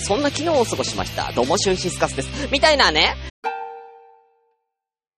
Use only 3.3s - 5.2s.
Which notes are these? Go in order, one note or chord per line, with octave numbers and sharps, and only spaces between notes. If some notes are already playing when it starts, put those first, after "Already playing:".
A#4 G5 A5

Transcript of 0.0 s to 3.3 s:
そんな昨日を過ごしました。どうも、シュンシスカスです。みたいなね、